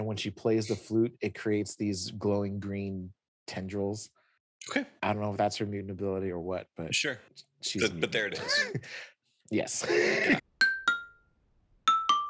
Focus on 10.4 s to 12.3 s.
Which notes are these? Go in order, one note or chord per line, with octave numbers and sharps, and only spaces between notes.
G6
F6
E6
D6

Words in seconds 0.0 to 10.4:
when she plays the flute it creates these glowing green tendrils Okay. i don't know if that's her mutant ability or what but Sure. she's But, but there it is. yes